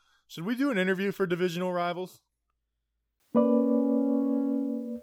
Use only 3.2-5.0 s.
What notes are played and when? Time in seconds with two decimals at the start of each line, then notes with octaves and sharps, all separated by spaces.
3.35 A#3 C#4 B4 D5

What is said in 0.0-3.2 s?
Should we do an interview for divisional rivals?